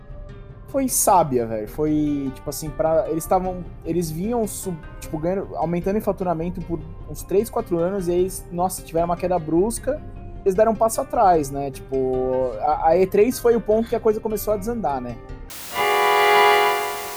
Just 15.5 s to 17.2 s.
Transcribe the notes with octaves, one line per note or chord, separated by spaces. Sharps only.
F#4 G#4 B4 D5 F5 B5